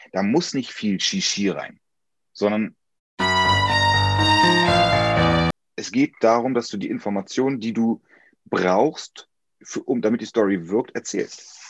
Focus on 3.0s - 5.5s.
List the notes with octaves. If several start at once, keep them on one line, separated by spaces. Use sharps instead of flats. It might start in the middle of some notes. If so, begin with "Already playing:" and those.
F#2 B5
G1
G1 A#5
G1
G#2 A#5
F3
A1 F5
A1
E2 D5